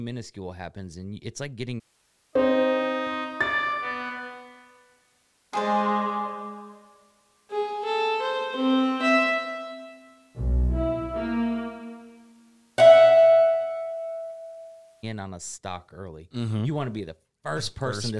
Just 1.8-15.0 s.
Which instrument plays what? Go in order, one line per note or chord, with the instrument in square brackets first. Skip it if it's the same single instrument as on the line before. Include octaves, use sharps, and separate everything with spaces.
[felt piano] C4 [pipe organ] D#4
[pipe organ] D5 [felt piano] A6
[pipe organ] B3
[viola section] G#3 [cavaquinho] G#4 C5 D5
[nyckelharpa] G#4
A4
C5
C4
E5
[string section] B1
E4
A#3
[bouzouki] E5 F#5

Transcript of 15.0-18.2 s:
in on a stock early. You want to be the first person Mm-hmm.